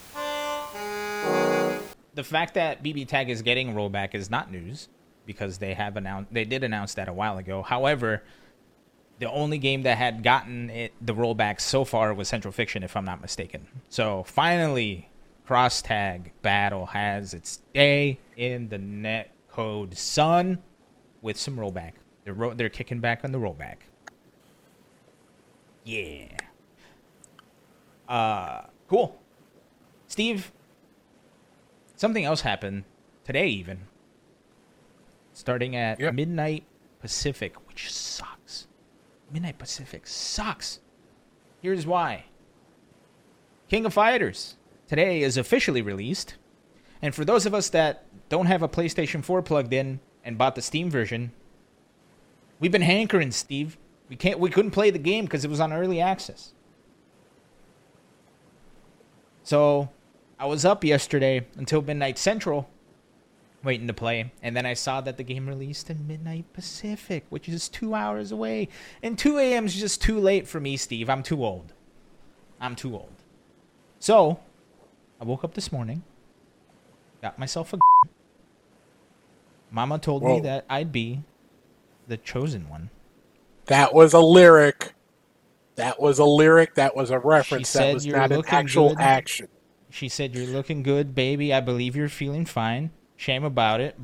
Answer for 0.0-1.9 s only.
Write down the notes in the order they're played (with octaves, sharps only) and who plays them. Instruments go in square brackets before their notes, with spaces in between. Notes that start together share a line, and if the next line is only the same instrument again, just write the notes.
[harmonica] D4 C5 D5
G#3
[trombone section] D#3 F#3 B3